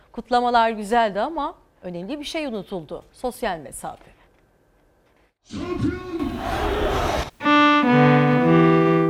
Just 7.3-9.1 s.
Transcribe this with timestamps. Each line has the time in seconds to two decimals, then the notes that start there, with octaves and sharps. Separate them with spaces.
7.43 D4
7.86 D3 B3
8.42 E3 G4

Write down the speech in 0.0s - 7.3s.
Kutlamalar güzeldi ama önemli bir şey unutuldu. Sosyal mesafe.